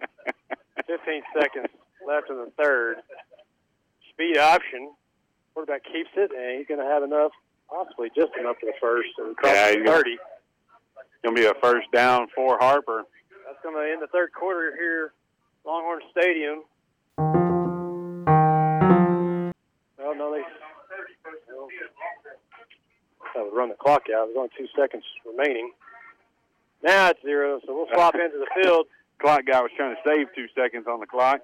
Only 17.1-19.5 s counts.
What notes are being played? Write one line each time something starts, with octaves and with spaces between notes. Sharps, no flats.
D#3
F3
F3
F3
D#3
F#3
F3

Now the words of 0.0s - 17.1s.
seconds left in the third. Speed option. Quarterback keeps it, and he's going to have enough, possibly just enough for the first. And Yeah, he's gonna- 30. Going to be a first down for Harper. That's going to end the third quarter here, Longhorn Stadium.